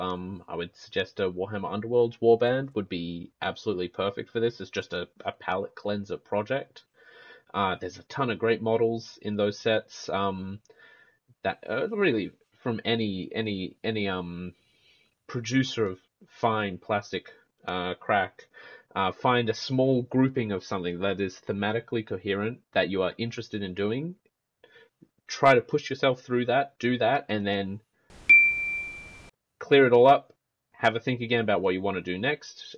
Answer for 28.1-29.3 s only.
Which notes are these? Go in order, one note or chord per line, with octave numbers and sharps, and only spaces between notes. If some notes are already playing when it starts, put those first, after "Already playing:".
D7